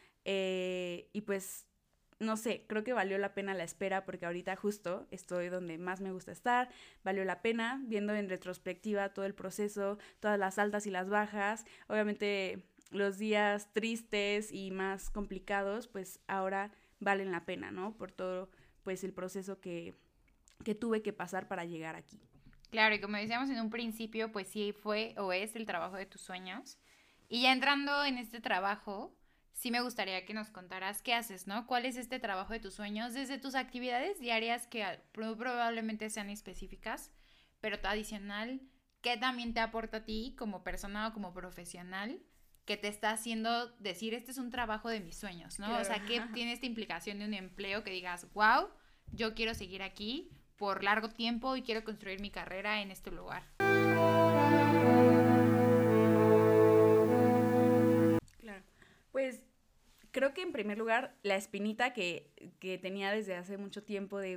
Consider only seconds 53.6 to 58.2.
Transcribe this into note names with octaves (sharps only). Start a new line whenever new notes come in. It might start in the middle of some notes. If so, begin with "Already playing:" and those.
Already playing: A2 E3 G4
E4
D4
B3
B3
B3
A3
A3
A2 E3 B3
B3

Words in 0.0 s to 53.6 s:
eh, y pues no sé, creo que valió la pena la espera porque ahorita justo estoy donde más me gusta estar, valió la pena viendo en retrospectiva todo el proceso, todas las altas y las bajas, obviamente los días tristes y más complicados, pues ahora valen la pena, ¿no? Por todo pues el proceso que, que tuve que pasar para llegar aquí. Claro, y como decíamos en un principio, pues sí fue o es el trabajo de tus sueños. Y ya entrando en este trabajo, sí me gustaría que nos contaras qué haces, ¿no? ¿Cuál es este trabajo de tus sueños desde tus actividades diarias que probablemente sean específicas, pero adicional, qué también te aporta a ti como persona o como profesional que te está haciendo decir, este es un trabajo de mis sueños, ¿no? O sea, ¿qué tiene esta implicación de un empleo que digas, wow, yo quiero seguir aquí por largo tiempo y quiero construir mi carrera en este lugar?